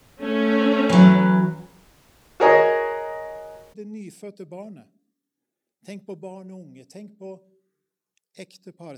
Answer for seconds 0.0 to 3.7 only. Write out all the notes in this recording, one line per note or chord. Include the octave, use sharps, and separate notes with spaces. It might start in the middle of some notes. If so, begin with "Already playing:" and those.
A3 C#4
E3 F#3
F#4 G#4 A#4 C#5 D#5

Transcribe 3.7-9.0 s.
det nyfødte barnet. Tenk på barn og unge. Tenk på ektepar.